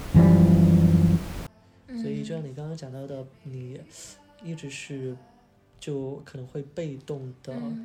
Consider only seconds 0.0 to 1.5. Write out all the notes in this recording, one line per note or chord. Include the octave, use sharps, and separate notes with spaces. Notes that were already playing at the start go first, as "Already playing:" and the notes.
F#2 E3 F3 G3